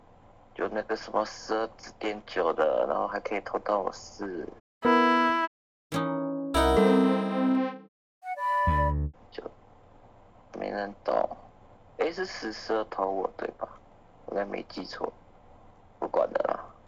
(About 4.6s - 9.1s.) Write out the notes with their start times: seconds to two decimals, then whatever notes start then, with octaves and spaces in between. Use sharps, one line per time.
4.85 B3 E4 A#4
5.92 E3 C#4 D#4
6.54 C2 D#4 E4 A#4 F#5
6.77 G3 C4 A4
8.22 F#5
8.37 D5 B5
8.67 D2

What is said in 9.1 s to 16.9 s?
就没人懂。诶，是十十二投我对吧？应该没记错。不管了啦，